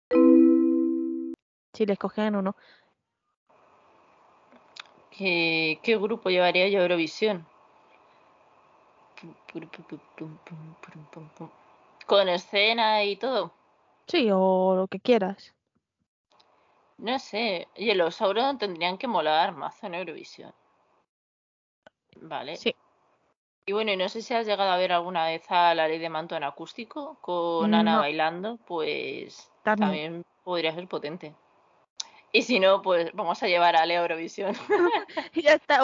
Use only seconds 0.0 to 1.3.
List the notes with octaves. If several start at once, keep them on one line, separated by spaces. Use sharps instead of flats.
C4 E4 B4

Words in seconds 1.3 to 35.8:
si les cogían o no. ¿Qué, qué grupo llevaría yo a Eurovisión? Con escena y todo. Sí, o lo que quieras. No sé. Oye, los tendrían que molar mazo en Eurovisión. Vale. Sí. Y bueno, y no sé si has llegado a ver alguna vez a la ley de manto en acústico con Ana bailando, pues También. también podría ser potente. Y si no, pues vamos a llevar a Ale a Eurovisión. Ya está.